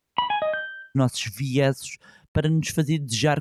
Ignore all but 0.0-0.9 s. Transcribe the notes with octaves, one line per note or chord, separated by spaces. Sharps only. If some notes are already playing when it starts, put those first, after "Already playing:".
B5
G#5
D#5
G6